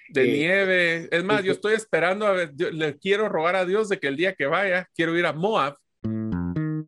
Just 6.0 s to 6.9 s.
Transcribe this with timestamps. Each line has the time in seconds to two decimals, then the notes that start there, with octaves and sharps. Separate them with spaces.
6.04 A2
6.32 F2
6.56 D#3